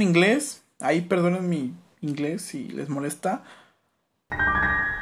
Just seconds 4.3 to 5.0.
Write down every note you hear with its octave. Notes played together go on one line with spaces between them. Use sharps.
A#6
G6
D6
G#6
A#6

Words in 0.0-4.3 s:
inglés. Ahí perdonen mi inglés si les molesta.